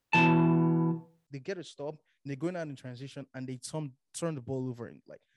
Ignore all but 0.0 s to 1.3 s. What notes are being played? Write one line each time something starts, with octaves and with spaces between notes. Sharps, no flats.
B2 E3 A5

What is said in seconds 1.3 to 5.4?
They get a stop, and they're going out in transition and they turn, turn the ball over. And like,